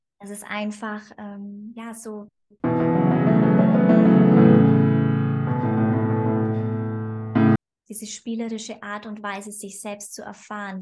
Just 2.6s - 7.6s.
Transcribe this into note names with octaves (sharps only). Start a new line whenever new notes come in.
B2 E3
B2 E3
C#3 F#3
C#3 F#3
E3 A3
F#3 B3
A3 C#4
F#3 B3
E3 A3
C#3 F#3
E3
A2 C#3
B2
A2
A2
A2
B2
A2
A2 C#3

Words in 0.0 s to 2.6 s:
Es ist einfach, ähm, ja, so